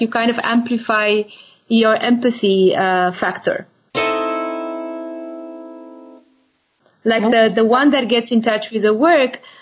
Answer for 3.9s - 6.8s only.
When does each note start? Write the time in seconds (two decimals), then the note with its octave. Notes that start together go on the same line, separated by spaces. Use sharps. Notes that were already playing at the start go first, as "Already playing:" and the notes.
3.95 C4 D#4 E4 A4 D#5 E5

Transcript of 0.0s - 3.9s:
you kind of amplify your empathy uh, factor.